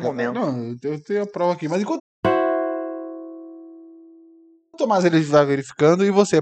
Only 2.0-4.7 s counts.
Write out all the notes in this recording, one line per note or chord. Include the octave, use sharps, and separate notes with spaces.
E4 F#4 C5 F#5